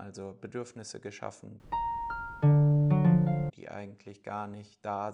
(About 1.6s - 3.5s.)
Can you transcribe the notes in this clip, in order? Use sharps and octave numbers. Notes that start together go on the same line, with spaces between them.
A#5
F6
D3
F#3
F3
F5